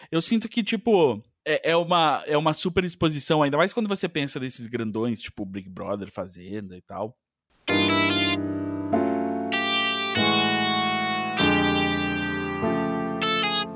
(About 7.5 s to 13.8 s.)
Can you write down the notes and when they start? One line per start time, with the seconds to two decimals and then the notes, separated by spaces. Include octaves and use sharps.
7.68 G2 E3 G3 A#3 D#4 F4
7.89 E4
8.10 F4
8.92 F#3 A3 C#4 F4
9.54 G4
10.16 A2 E3 G#3 F#4
11.39 F2 D3 F3 G#3 G4
12.62 C#3 F3 A3
13.23 A4
13.44 G#4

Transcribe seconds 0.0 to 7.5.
Eu sinto que, tipo. É, é, uma, é uma super exposição, ainda mais quando você pensa nesses grandões, tipo Big Brother, Fazenda e tal.